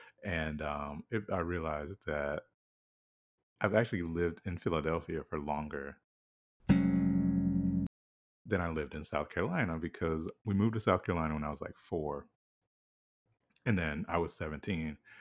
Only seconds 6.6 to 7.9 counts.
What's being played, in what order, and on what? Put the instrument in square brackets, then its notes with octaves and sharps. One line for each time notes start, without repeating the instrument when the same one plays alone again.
[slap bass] F1 F#3 G#3 C#4